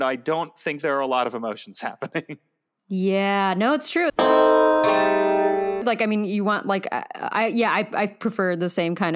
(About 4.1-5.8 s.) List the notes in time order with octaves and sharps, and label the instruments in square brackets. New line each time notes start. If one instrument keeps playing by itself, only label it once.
[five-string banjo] C4 [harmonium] D#4 [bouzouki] E4 [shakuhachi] A4
[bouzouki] G3 A3 [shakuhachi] G#4